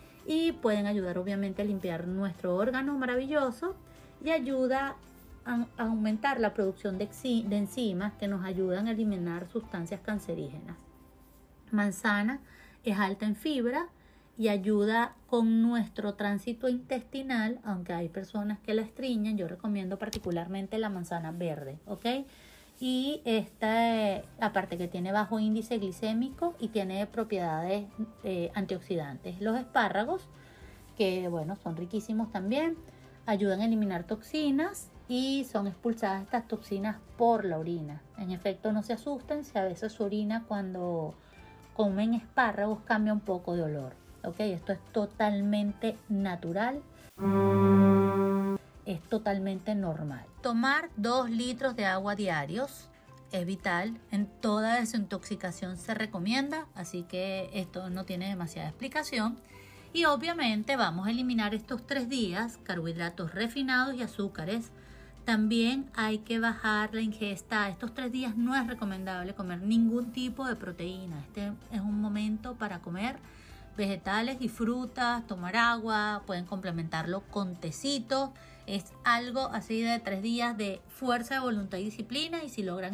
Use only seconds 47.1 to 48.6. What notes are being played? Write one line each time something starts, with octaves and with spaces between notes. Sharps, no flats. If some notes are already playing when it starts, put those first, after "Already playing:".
G#2 G3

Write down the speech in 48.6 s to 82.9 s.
es totalmente normal. Tomar 2 litros de agua diarios es vital. En toda desintoxicación se recomienda, así que esto no tiene demasiada explicación. Y obviamente vamos a eliminar estos tres días carbohidratos refinados y azúcares. También hay que bajar la ingesta. Estos tres días no es recomendable comer ningún tipo de proteína. Este es un momento para comer vegetales y frutas, tomar agua, pueden complementarlo con tecitos. Es algo así de tres días de fuerza de voluntad y disciplina y si logran